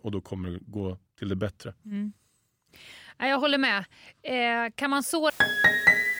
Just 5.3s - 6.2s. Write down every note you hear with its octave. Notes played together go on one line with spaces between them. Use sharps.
G#6
A#6
B6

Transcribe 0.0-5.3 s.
och då kommer det gå till det bättre. Mm. Jag håller med. Eh, kan man så